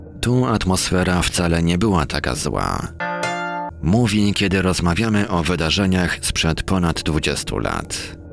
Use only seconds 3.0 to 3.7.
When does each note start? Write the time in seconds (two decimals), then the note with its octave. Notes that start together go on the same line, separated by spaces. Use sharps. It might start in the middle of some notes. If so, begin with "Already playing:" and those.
Already playing: F3 D4
3.23 F5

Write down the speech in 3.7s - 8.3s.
Mówi, kiedy rozmawiamy o wydarzeniach sprzed ponad 20 lat.